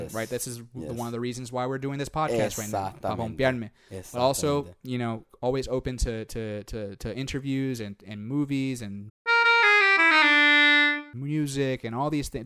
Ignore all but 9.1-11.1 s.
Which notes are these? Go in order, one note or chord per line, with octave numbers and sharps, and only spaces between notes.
A#4
A#4
G#4
G4
E4
D#4
D4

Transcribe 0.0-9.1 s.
Yes. Right. This is Yes. one of the reasons why we're doing this podcast right now. Pa pompearme. But also, you know, always open to to to, to interviews and and movies and